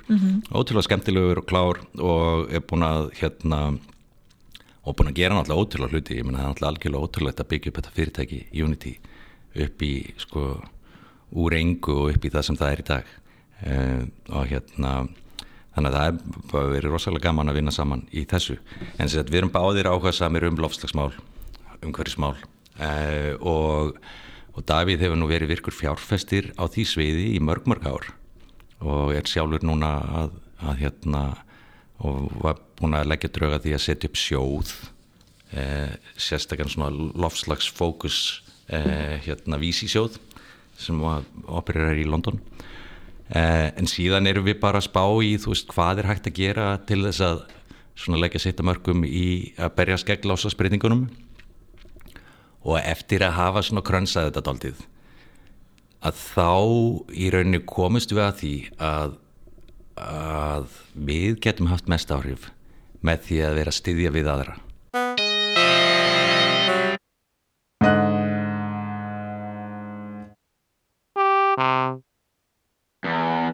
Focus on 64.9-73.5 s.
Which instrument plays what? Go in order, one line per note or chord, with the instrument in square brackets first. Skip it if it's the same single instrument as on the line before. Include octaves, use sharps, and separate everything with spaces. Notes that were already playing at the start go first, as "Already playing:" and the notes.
[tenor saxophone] B3
[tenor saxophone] G#3 [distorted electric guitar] D#5
[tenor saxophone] F3 [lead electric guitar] G3 E5
[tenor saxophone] F#3
[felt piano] G#2 D3 D#5 F#6
[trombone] G4
C3
[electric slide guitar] E2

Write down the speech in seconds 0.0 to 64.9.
Mm -hmm. ótrúlega skemmtilegur og klár og er búin að hérna og búin að gera náttúrulega ótrúlega hluti. Ég menna það er náttúrulega algjörlega ótrúlega að byggja upp þetta fyrirtæki Unity upp í sko úr engu og upp í það sem það er í dag. Uh, og hérna þannig að það er verið rosalega gaman að vinna saman í þessu. En þess að við erum báðir áhuga samir um lofslagsmál umhverfismál uh, og og Davíð hefur nú verið virkur fjárfestir á því sviði í mörg mörg ár og er sjálfur núna að, að hérna og var búin að leggja drauga því að setja upp sjóð eh, sérstaklega svona lofslagsfókus eh, hérna vísisjóð sem opererar í London. eh, en síðan erum við bara að spá í þú veist hvað er hægt að gera til þess að svona leggja setja mörgum í að berja skegglása spreytingunum og eftir að hafa svona krönsað þetta daldið að þá í rauninni komist við að því að, að við getum haft mest áhrif með því að vera styðja við aðra.